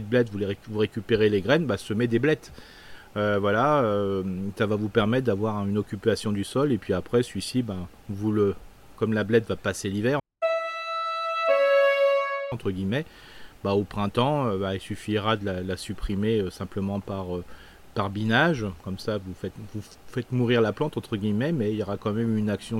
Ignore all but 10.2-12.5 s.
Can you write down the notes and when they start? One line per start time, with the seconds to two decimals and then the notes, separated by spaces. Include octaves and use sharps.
10.42 E5
11.49 C#5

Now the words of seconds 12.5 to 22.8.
entre guillemets, bah, au printemps, euh, bah, il suffira de la, supprimer simplement par, par binage, comme ça vous faites, vous faites mourir la plante, entre guillemets, mais il y aura quand même une action